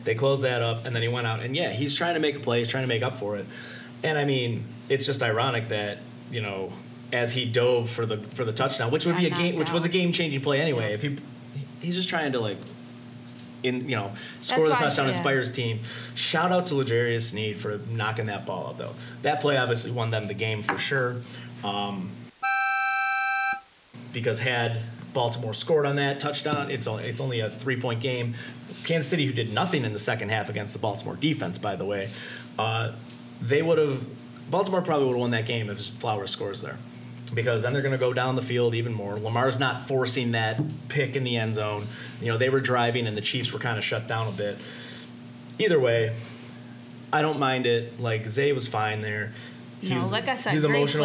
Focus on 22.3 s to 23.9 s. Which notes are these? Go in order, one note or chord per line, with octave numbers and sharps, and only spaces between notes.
G5 E6